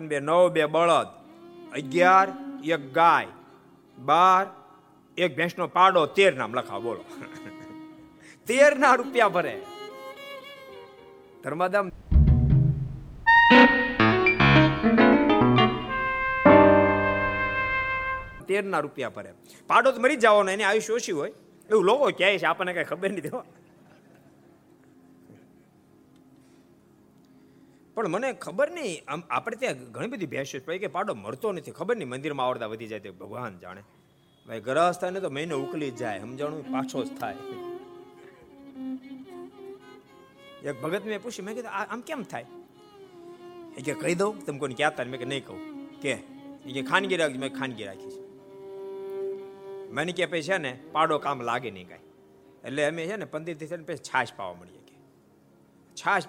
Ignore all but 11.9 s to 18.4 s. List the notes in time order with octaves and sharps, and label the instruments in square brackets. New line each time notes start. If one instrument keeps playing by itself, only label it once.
[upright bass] D2 D#3
D#2 B2
C3 D#3
[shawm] A#5
[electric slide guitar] B3 C#4
[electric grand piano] A2
F#4
D7
C#2
D#4
[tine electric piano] A3 A#3
A3 B3 C#4 F4 B4 F5
D4
D#4 G#4
B2
A3 F#4 D6
[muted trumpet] C5
[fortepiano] G2 D#4 [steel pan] D5 A5 C#6